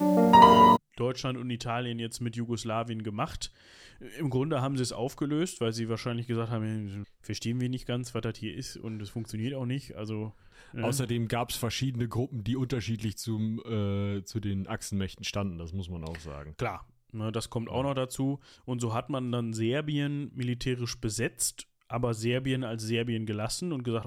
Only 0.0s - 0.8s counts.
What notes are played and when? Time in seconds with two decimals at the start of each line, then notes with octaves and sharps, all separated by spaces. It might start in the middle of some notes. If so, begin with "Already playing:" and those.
Already playing: F#3 D4
0.17 A#3
0.33 A#5
0.42 A#3 B5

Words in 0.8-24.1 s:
Deutschland und Italien jetzt mit Jugoslawien gemacht? Im Grunde haben sie es aufgelöst, weil sie wahrscheinlich gesagt haben, verstehen wir nicht ganz, was das hier ist und es funktioniert auch nicht. Also äh. Außerdem gab es verschiedene Gruppen, die unterschiedlich zum, äh, zu den Achsenmächten standen, das muss man auch sagen. Klar, Ne, das kommt auch noch dazu. Und so hat man dann Serbien militärisch besetzt, aber Serbien als Serbien gelassen und gesagt,